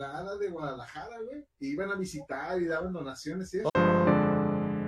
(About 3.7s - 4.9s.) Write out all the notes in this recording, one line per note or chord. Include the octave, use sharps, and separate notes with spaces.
G1 G2 F3 G#3 C5
F2 D3 G#3 D5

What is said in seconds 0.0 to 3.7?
La hada de Guadalajara, güey. Y iban a visitar y daban donaciones y eso.